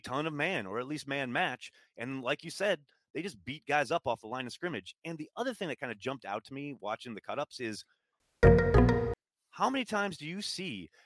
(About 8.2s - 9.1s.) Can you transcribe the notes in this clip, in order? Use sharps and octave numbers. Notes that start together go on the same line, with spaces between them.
G#1 F#2 C#3 F3 A#3 A#4
A#4
A#1 A#2 F3 B3 G#4
A#4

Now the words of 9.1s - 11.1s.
how many times do you see